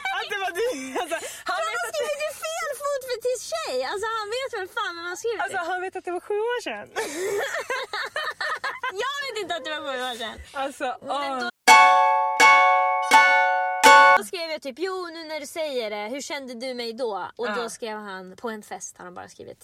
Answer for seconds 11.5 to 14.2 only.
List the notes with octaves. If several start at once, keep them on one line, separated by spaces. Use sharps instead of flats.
C#5 F#5 A5 C#6
C#5 F#5 A5 C#6
C#5 F#5 A5
C#5 F#5 A5